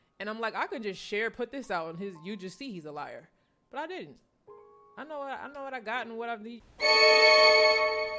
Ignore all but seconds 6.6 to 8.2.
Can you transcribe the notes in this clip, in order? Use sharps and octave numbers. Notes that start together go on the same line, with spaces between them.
A4 D#5 C#6 C#7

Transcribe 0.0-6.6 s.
And I'm like, I could just share, put this out, and his, you just see he's a liar, but I didn't. I know, what, I know what I got and what I need.